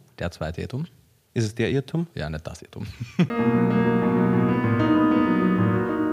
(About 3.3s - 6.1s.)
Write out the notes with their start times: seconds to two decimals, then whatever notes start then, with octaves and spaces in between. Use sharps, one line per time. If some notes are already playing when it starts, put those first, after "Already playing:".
Already playing: A#3 D#5
3.39 B2
3.55 F#3
3.70 A#3
3.86 F#3
4.02 B2
4.17 F#3
4.33 B2
4.49 B3
4.64 A#2
4.79 D#4
4.95 B3
5.11 B3
5.27 F#3
5.42 F#3
5.58 A#2
5.74 F#4
5.89 D#4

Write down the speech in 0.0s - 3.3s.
Der zweite Irrtum? Ist es der Irrtum? Ja, nicht das Irrtum.